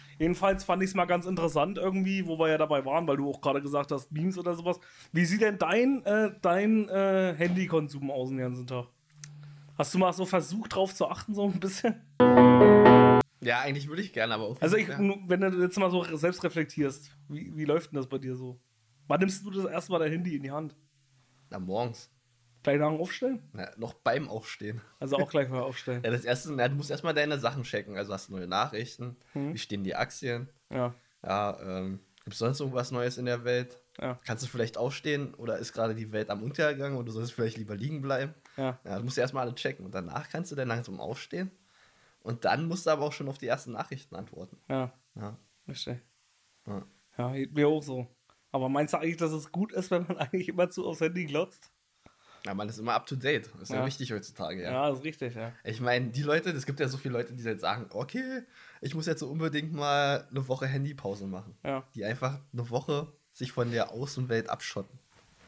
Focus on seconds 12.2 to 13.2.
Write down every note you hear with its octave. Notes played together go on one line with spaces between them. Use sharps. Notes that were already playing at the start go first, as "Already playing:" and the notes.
Already playing: B2 B3
B2
G#3
B2